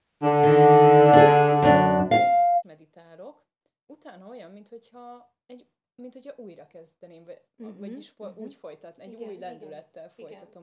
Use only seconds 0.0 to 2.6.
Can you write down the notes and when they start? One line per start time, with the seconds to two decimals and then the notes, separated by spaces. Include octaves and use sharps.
0.23 D3
0.43 D#3
1.13 D4 G#4
1.62 F#2 D4
2.11 F5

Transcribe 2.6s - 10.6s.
meditálok, utána olyan, mintha egy mint hogyha újra kezdeném, vagy, uh-huh, vagyis fo- uh-huh. úgy folytatni, egy igen, új lendülettel igen, folytatom